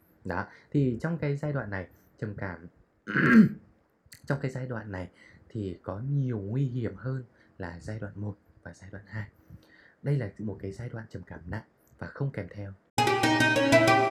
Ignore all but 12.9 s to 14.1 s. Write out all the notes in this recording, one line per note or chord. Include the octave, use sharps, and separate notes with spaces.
G#4
G4
D#4
D#4
C#4
E4
G4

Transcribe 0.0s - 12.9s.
đó thì trong cái giai đoạn này trầm cảm trong cái giai đoạn này thì có nhiều nguy hiểm hơn là giai đoạn 1 và giai đoạn 2 đây là một cái giai đoạn trầm cảm nặng và không kèm theo